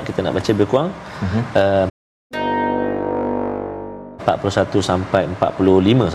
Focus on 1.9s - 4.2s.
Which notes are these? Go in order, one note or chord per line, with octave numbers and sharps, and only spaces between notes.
G1 B3 D#4